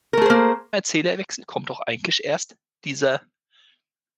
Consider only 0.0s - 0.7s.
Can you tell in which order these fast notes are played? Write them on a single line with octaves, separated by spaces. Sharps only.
A#4 A3 G#4 C5 A#3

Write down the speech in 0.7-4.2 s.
Erzählerwechsel kommt doch eigentlich erst dieser,